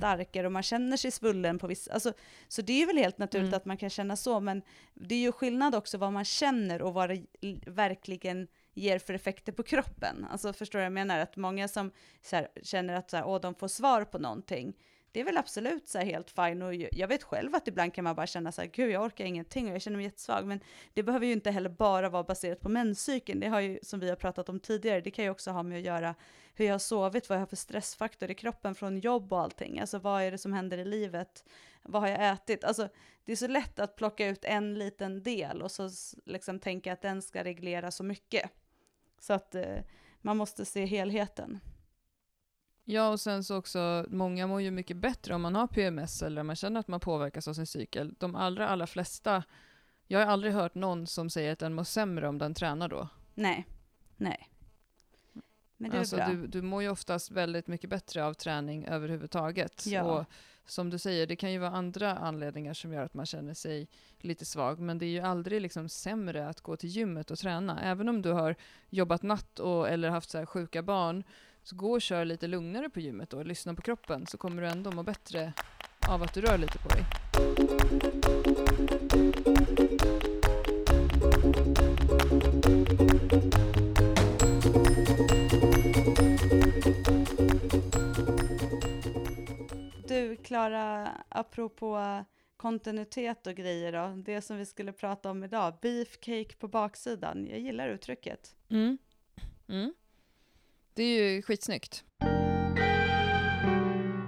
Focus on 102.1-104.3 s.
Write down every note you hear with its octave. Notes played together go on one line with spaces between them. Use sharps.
F1 D4 A#4 G5
B1 G#4 A#4 B4 G5 A#6 B6
G3 F#4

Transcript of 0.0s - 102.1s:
starkare och man känner sig svullen på vissa, alltså, så det är väl helt naturligt Mm. att man kan känna så, men det är ju skillnad också vad man känner och vad det verkligen ger för effekter på kroppen. Alltså förstår du vad jag menar? Att många som här, känner att så här, Åh, de får svar på någonting, det är väl absolut så här helt fine. Och jag vet själv att ibland kan man bara känna så här, gud jag orkar ingenting och jag känner mig jättesvag, men det behöver ju inte heller bara vara baserat på menscykeln, det har ju som vi har pratat om tidigare, det kan ju också ha med att göra hur jag har sovit, vad jag har för stressfaktor i kroppen från jobb och allting, alltså vad är det som händer i livet, vad har jag ätit, alltså det är så lätt att plocka ut en liten del och så liksom tänka att den ska reglera så mycket. Så att eh, man måste se helheten. Ja, och sen så också, många mår ju mycket bättre om man har PMS eller man känner att man påverkas av sin cykel. De allra, allra flesta, jag har aldrig hört någon som säger att den mår sämre om den tränar då. Nej, nej. Men det är alltså, bra. du, du mår ju oftast väldigt mycket bättre av träning överhuvudtaget. Ja. Och som du säger, det kan ju vara andra anledningar som gör att man känner sig lite svag, men det är ju aldrig liksom sämre att gå till gymmet och träna. Även om du har jobbat natt och, eller haft så här sjuka barn, så gå och kör lite lugnare på gymmet och lyssna på kroppen, så kommer du ändå må bättre av att du rör lite på dig. Du, Klara, apropå kontinuitet och grejer då, det som vi skulle prata om idag, beefcake på baksidan, jag gillar uttrycket. Mm. Mm. Det är ju skitsnyggt.